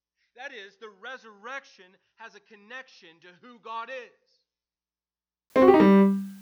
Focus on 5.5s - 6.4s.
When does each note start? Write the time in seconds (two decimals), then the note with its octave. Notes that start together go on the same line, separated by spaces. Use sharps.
5.56 C4
5.62 F#4
5.68 G4
5.74 D#4
5.80 G3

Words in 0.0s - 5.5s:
That is, the resurrection has a connection to who God is,